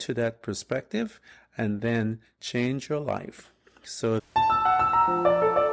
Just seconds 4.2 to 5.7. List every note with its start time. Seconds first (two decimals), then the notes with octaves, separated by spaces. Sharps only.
4.36 A5
4.50 E6
4.65 F#5
4.79 E6
4.93 A#5
5.08 F3
5.25 D5
5.42 A4
5.56 D5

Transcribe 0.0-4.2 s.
to that perspective and then change your life so